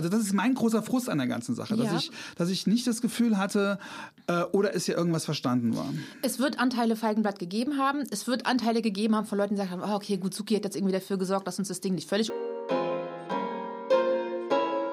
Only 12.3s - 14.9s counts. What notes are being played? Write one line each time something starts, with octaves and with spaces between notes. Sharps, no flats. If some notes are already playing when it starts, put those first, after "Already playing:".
Already playing: A#3 C#4 G4 A#4 C#5
E3 G#3 C4 F4
G3 A#3 C#4
A#3 F4 C5
C#4 E4 A#4 C#5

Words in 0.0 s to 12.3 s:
Also das ist mein großer Frust an der ganzen Sache, ja. dass ich, dass ich nicht das Gefühl hatte, äh, oder ist hier irgendwas verstanden worden. Es wird Anteile Feigenblatt gegeben haben, es wird Anteile gegeben haben von Leuten, die haben, oh, okay, gut, Suki hat jetzt irgendwie dafür gesorgt, dass uns das Ding nicht völlig